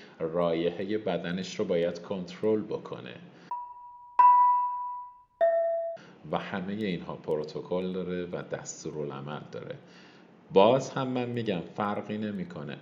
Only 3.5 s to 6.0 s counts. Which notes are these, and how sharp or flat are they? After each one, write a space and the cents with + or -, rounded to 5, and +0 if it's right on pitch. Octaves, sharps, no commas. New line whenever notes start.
B5 -25
B5 -5
E5 +20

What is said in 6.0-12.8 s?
و همه اینها پروتکل داره و دستورالعمل داره. باز هم من میگم فرقی نمی‌کنه.